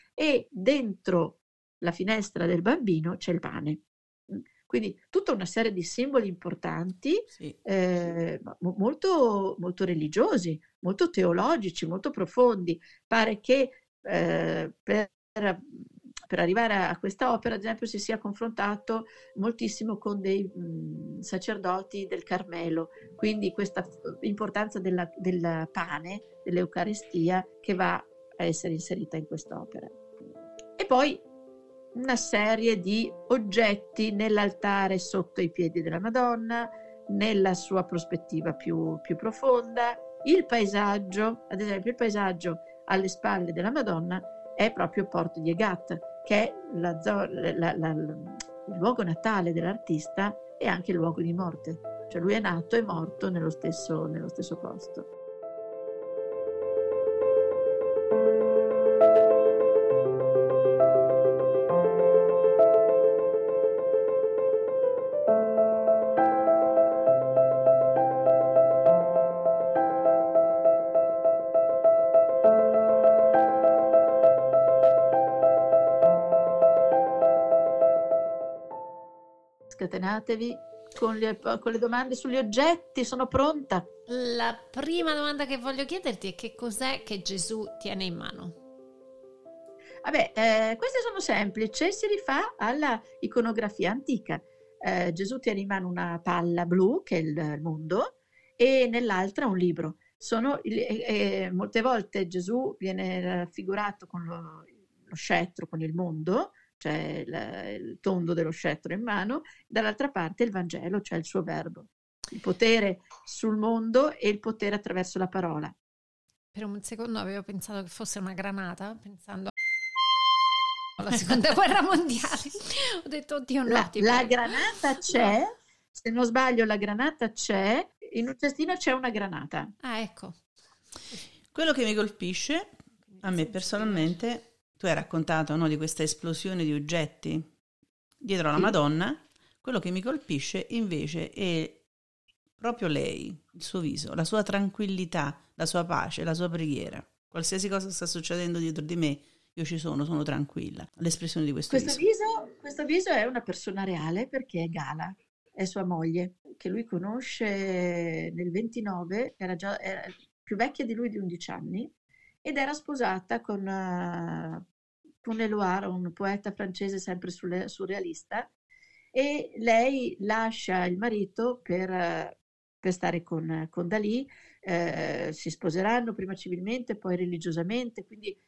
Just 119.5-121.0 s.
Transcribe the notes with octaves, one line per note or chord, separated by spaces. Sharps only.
C7
C6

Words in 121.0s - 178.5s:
alla seconda guerra mondiale. Ho detto, oddio, no. La, la granata c'è, no. se non sbaglio, la granata c'è, in un cestino c'è una granata. Ah, ecco. Quello che mi colpisce, a me personalmente, tu hai raccontato no, di questa esplosione di oggetti dietro alla Madonna, quello che mi colpisce invece è proprio lei, il suo viso, la sua tranquillità, la sua pace, la sua preghiera. Qualsiasi cosa sta succedendo dietro di me, io ci sono, sono tranquilla. L'espressione di questo, questo viso. viso. Questo viso è una persona reale perché è Gala, è sua moglie, che lui conosce nel 29, era già era più vecchia di lui di 11 anni, ed era sposata con uh, con Eloire, un poeta francese sempre surrealista, e lei lascia il marito per, per stare con, con Dalì, eh, si sposeranno prima civilmente, poi religiosamente, quindi